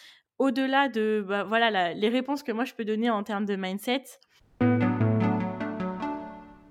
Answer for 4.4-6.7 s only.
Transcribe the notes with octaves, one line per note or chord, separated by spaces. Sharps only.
A2 B3
F#3 B3 D4
A2 A3
F#3 B3 D4
F#3
A3 D4
F#3
A3 D4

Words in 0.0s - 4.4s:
au-delà de bah, voilà les réponses que moi je peux donner en termes de mindset,